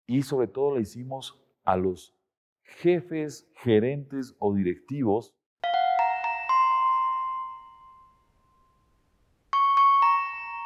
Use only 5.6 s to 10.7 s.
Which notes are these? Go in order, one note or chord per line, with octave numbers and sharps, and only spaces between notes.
F5
F#5
A#5
A#5
C6
C#6
C#6
A#5